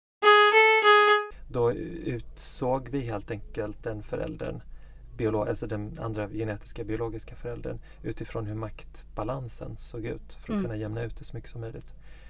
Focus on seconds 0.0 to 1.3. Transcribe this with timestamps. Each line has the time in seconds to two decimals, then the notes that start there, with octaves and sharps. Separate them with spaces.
0.24 G#4
0.53 A4
0.83 G#4